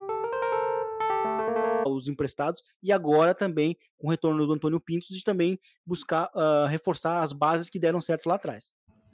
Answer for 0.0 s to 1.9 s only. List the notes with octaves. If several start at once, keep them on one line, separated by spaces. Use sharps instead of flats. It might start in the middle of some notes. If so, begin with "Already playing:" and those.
Already playing: G4
A4
A#4
C5
A#4
A4
A4
G4
A3
A3
A#3
A3
A#3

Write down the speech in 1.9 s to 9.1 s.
os emprestados e agora também, com o retorno do Antônio Pintos, de também buscar uh, reforçar as bases que deram certo lá atrás.